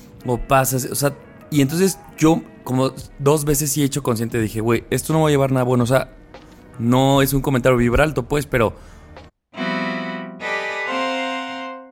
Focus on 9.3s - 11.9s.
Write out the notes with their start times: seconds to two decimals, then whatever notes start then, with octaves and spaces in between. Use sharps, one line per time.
9.55 F3 G3 B3 C4 E4 F#4
10.41 G4 A4 B4 D5 D#5 G#5
10.87 C4 C5 F5 F#5 A#5 C6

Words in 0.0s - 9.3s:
o pasas, o sea, y entonces yo como dos veces sí he hecho consciente dije, güey, esto no va a llevar nada bueno, o sea, no es un comentario vibralto, pues, pero